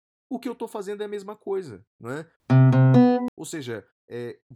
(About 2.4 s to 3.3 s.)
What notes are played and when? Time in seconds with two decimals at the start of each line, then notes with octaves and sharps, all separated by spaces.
2.50 C3
2.72 C3
2.94 B3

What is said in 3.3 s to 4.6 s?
Ou seja, é,